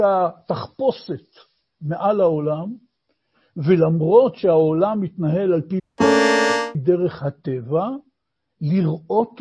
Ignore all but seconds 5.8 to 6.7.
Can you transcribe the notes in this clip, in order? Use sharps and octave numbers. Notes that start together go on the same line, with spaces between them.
A3 A#3 C#4 D4